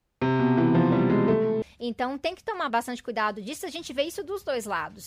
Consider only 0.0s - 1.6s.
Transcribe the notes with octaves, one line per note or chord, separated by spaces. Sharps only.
C3
B2
E3
F3
G3
G#3
A3